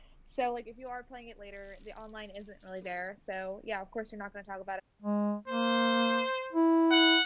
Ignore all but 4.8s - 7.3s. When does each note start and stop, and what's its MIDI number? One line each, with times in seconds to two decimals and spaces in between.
5.02 5.35 56
5.48 6.23 58
5.48 6.58 72
6.53 7.17 64
6.91 7.22 78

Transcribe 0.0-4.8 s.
so like, if you are playing it later, the online isn't really there. So yeah, of course you're not going to talk about